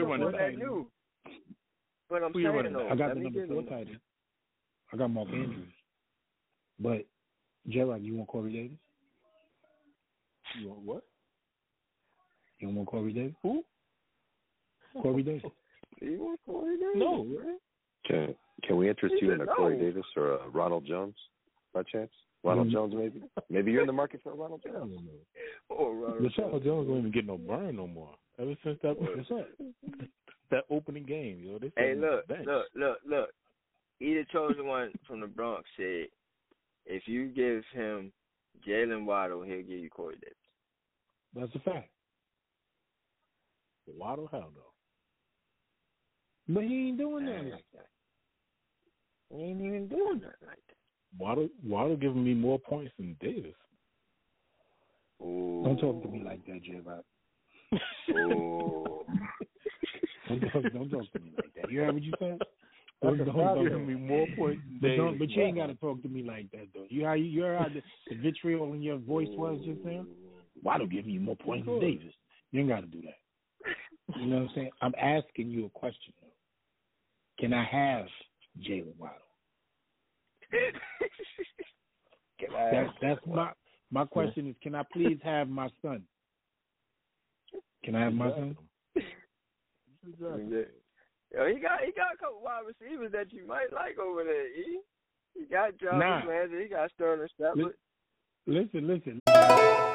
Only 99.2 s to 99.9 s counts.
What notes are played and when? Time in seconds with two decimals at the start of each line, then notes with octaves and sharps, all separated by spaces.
99.27 E5
99.35 E4
99.42 F#5
99.49 B4
99.57 A4